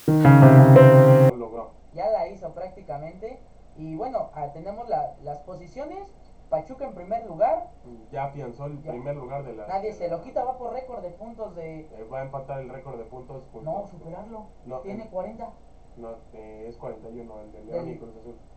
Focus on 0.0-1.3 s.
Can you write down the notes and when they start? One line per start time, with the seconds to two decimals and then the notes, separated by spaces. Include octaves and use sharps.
0.08 D#3
0.25 C#3
0.42 C3
0.59 C#3
0.76 C4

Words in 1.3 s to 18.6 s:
lo logró. ya la hizo prácticamente. Y bueno, ah, tenemos la- las posiciones. Pachuca en primer lugar. Ya afianzó el Ya. primer lugar de la. Nadie de se la- lo quita, va por récord de puntos de... Eh, va a empatar el récord de puntos. junto- No, superarlo. No, Tiene en- 40. No, eh, es 41 el de León y Cruz Azul.